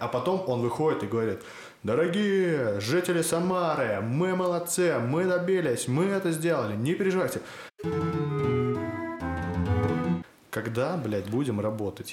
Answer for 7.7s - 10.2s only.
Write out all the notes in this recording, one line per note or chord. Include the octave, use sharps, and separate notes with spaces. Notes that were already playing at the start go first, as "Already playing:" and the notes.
G#4
E3 A4
D3
E3
D3
G#4
C3
B2
G#2 E4
E2 C4
E2
F2
F2
G#2 B3
D3
E3
F3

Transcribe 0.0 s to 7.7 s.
А потом он выходит и говорит, дорогие жители Самары, мы молодцы, мы добились, мы это сделали, не переживайте.